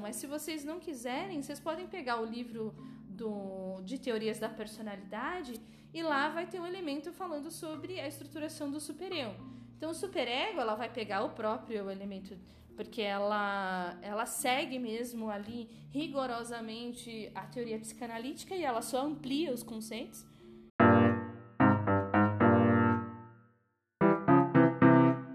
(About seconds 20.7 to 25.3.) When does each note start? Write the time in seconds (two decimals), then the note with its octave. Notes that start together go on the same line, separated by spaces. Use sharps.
20.80 G2 A#2
21.60 G#2 C3
21.87 G2
22.14 G#2
22.40 G2 A#2
24.01 E3 G3
24.28 C#3 F3
24.55 C3 E3
24.82 C3 E3